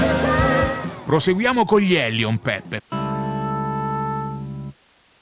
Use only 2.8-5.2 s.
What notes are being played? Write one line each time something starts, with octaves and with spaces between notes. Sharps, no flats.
C#2 G3 E4 A4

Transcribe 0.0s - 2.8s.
Proseguiamo con gli Hellion, Peppe.